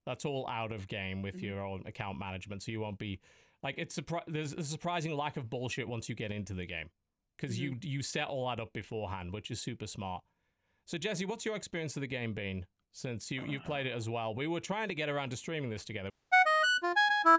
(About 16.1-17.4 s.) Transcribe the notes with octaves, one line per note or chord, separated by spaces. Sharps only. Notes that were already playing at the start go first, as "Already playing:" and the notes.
F#5
D#5
F#6
F4
G#5
G#5
E4